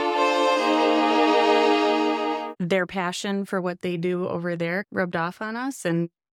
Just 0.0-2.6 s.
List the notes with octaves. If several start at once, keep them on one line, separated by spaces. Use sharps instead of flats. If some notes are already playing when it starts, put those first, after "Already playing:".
Already playing: D4 F4 A4
C5
A#3 D#4 G#4